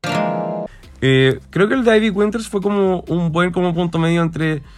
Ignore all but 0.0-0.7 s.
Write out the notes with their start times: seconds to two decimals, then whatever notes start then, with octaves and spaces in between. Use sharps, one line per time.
0.04 F3
0.06 D4
0.09 A#3
0.12 E3
0.15 G#3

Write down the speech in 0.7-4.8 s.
Eh, creo que el de Ivy Winters fue como un buen como punto medio entre